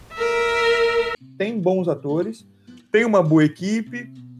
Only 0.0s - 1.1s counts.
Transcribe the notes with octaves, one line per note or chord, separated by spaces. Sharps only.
A#4 E5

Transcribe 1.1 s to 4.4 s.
tem bons atores, tem uma boa equipe.